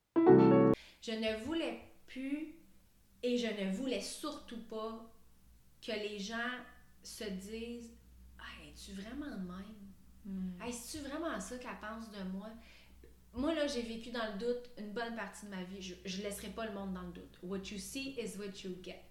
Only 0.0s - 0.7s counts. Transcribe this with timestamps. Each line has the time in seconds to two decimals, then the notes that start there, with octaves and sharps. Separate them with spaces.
0.16 E4
0.26 C2 C3 E3 A3 F#4
0.38 A4
0.51 C#5